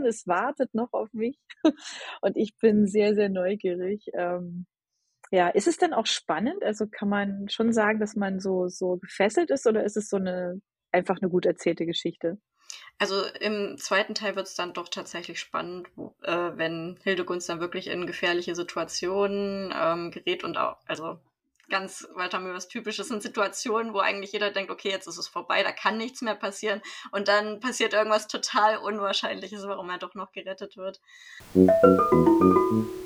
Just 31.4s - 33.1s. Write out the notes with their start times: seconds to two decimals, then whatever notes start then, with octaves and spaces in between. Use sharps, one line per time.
31.55 F#2
31.68 E5
31.83 F#2 B4
31.99 A4
32.12 E2 F#4
32.26 E4
32.41 F#2 A4
32.51 A4
32.56 F#4
32.71 A2